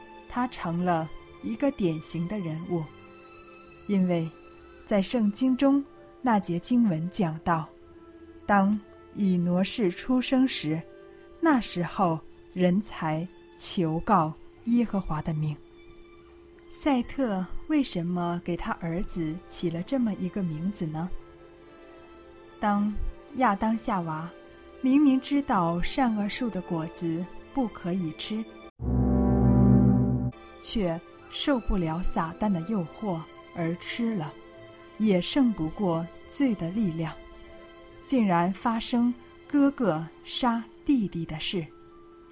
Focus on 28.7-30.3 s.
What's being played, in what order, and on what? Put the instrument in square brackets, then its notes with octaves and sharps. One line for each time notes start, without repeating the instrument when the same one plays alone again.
[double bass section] C2 B2 G3